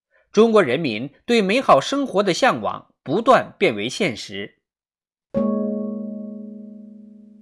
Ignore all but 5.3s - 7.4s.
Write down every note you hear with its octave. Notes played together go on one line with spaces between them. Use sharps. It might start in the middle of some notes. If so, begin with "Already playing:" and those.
G#3 A#3 C#5